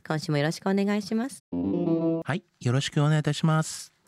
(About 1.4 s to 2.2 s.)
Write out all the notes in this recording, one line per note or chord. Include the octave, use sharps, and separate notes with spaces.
F2
G2
F3
E3
E3